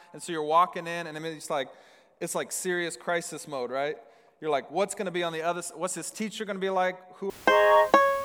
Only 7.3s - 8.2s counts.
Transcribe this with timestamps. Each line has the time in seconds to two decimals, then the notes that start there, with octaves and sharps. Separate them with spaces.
7.47 G#4 C5 D#5 A#5 C#6
7.94 C#5